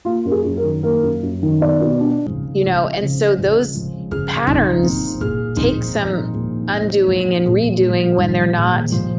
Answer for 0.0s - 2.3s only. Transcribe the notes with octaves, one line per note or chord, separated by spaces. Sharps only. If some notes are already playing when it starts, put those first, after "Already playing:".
A#3 F4
F#2 A#4
G#4
F#2
A#4
D#3
A#3 A#4
F#2
F#2
D#3
B3 D5
B2
D4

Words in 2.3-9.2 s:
you know? And so, those patterns take some undoing and redoing when they're not